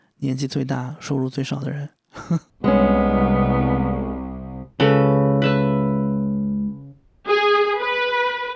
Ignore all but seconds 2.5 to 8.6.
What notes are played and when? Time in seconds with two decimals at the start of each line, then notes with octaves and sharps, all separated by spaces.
2.64 C2 G#3 B3 C#4
4.80 C#2 C#3 A4 B4
5.42 B4 E5 A5
7.28 G#4
7.80 B4